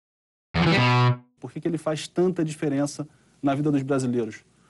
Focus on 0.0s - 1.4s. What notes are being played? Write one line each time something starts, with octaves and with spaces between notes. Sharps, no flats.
E2
F3
E3
G3
B2